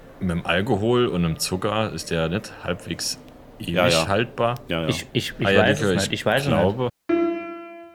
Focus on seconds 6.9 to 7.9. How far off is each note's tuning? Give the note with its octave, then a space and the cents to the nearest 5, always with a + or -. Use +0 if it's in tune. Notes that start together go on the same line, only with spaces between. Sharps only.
E4 +45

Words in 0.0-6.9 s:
mit dem Alkohol und dem Zucker ist der nicht halbwegs ewig Ja, ja. haltbar. Ja, ja. Ich, ich, ich Eierlikör, weiß es nicht. ich Ich weiß es glaube.